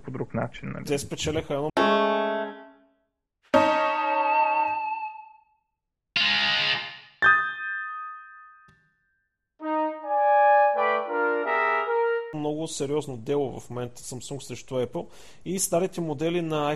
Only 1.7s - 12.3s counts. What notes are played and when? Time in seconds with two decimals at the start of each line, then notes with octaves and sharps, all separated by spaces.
1.77 G#3 A3 C#4
3.54 C#4 D#4 A5
6.17 G#3 F4
7.22 D#6 G6 A6
9.62 D#4
10.05 D5 G#5
10.76 A3 B4 D5 G5 B5
11.09 D4 F4 A#4
11.45 B3 G4 G#4 A#4 E5
11.87 A#4